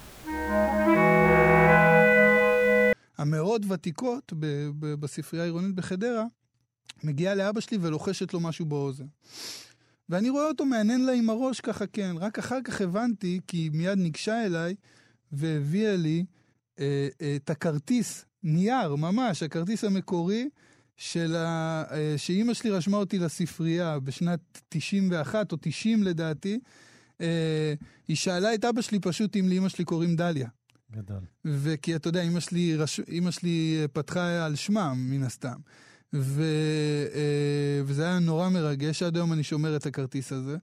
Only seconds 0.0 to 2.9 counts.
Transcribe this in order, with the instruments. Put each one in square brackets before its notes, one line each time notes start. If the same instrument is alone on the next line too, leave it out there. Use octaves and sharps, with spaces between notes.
[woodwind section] C#2 D#4
G#3
C#4
G#3 D#4
E4
E3 F#4
C#2
E3
G#3 B4
G#3
G#3
G#3
G#3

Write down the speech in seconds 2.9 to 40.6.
המאוד ותיקות ב- ב- בספרייה העירונית בחדרה, מגיעה לאבא שלי ולוחשת לו משהו באוזן. ואני רואה אותו מעניין לה עם הראש ככה, כן. רק אחר כך הבנתי, כי היא מיד ניגשה אליי והביאה לי אה, אה, את הכרטיס, נייר, ממש, הכרטיס המקורי, של ה... אה, שאימא שלי רשמה אותי לספרייה בשנת 91 או 90 לדעתי. אה, היא שאלה את אבא שלי פשוט אם לאימא שלי קוראים דליה. גדול. וכי אתה יודע, אימא שלי, רש... אימא שלי פתחה על שמם, מן הסתם. ו... אה, וזה היה נורא מרגש, עד היום אני שומר את הכרטיס הזה.